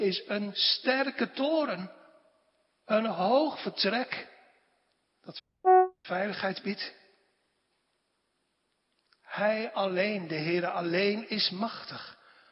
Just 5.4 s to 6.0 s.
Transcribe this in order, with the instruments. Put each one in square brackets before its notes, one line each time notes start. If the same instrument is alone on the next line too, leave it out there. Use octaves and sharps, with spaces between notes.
[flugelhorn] F#4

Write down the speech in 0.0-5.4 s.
is een sterke toren, een hoog vertrek dat